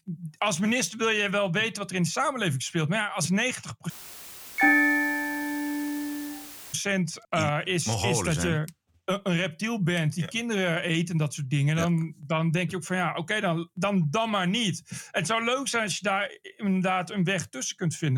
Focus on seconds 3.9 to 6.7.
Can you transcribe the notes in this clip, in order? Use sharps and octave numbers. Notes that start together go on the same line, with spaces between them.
D4 G5 A6 C#7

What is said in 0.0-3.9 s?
als minister wil je wel weten wat er in de samenleving speelt. Maar ja, als 90%